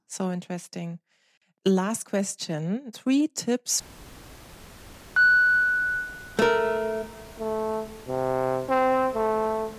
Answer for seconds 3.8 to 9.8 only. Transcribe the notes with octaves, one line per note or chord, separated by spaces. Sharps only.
F#6
A3 A#4
A3
C3
C4
A3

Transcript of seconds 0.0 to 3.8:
So interesting last question three tips